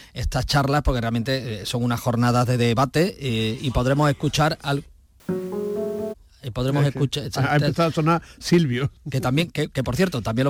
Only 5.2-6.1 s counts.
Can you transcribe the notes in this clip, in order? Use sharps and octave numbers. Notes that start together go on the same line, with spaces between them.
F#3
G#3
A3
A3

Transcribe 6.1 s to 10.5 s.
podremos escuchar ha empezado a sonar Silvio que también que, que, por cierto también lo